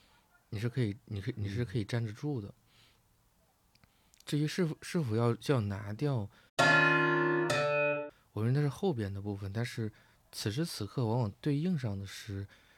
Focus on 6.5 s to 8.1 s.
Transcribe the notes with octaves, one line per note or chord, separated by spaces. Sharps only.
D#3 C#4 D4 F4
D3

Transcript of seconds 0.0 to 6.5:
你是可以，你可你是可以站得住的。至于是否是否要就要拿掉？